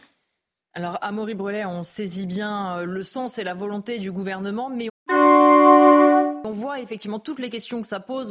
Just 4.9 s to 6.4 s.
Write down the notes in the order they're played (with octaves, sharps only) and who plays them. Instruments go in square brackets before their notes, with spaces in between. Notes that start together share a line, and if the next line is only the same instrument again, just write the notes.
[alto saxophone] D4 [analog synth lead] F#4 [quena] C6